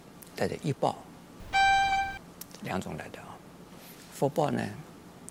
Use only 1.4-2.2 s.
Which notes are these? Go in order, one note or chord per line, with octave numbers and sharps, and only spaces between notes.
G5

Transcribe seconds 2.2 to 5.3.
两种来的啊，福报呢，